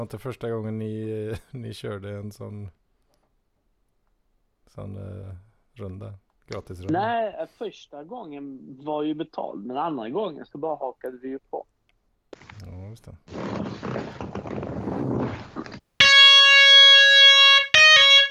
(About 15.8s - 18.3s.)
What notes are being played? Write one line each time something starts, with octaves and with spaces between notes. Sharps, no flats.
C#5
D#5
C#5